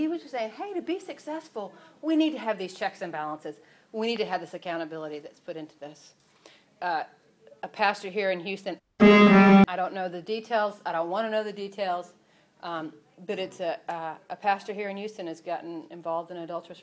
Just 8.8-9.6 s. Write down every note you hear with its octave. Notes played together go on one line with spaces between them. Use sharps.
G#3
G3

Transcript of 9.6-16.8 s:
I don't know the details. I don't want to know the details. Um, but it's a, uh, a pastor here in Houston has gotten involved in an adulterous